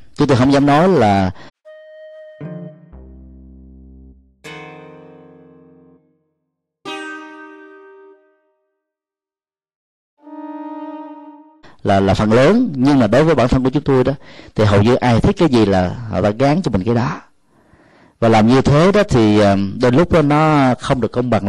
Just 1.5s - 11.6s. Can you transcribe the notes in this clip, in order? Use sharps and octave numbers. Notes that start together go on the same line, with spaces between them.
D#5
D3 D#3 F3
C2
F2 D#3 C5 D#5 F#5
D#4 G4
D4 D#4